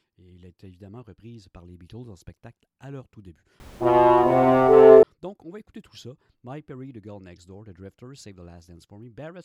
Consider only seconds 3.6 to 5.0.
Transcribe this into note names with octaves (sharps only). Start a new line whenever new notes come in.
B2 F4
C3 F#5
C3 A4